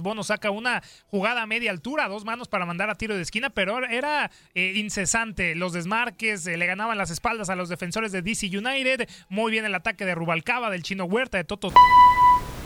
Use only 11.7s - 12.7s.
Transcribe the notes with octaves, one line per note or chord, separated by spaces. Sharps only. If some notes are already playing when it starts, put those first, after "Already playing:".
B5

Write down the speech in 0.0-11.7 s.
Bono saca una jugada a media altura, dos manos para mandar a tiro de esquina, pero era eh, incesante. Los desmarques eh, le ganaban las espaldas a los defensores de DC United. Muy bien el ataque de Rubalcaba, del Chino Huerta, de Toto